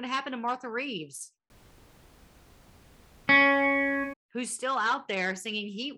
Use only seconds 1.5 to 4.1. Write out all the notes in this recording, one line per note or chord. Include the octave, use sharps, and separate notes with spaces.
C#4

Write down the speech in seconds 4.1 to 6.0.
who's still out there singing Heat